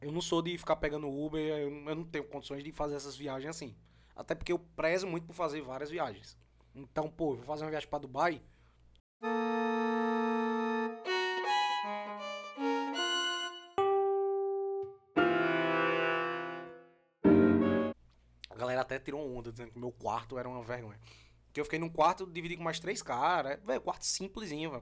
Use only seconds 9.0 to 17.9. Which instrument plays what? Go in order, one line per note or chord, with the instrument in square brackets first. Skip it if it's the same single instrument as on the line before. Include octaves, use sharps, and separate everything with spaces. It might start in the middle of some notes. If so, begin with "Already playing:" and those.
[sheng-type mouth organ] A#3 A4 D#6
[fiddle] F#4 A#5
G#5 B5
G#3
D5
C#4 A#4
F4 F#6
[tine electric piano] G4
[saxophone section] C3 E3 [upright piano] F4 F6
[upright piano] F#1 G2 D#4 [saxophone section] F3 A#4
[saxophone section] F#3 G#3 C#5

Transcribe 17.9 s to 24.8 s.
A galera até tirou onda, dizendo que meu quarto era uma vergonha. Porque eu fiquei num quarto, dividi com mais três caras. Velho, quarto simplesinho, velho.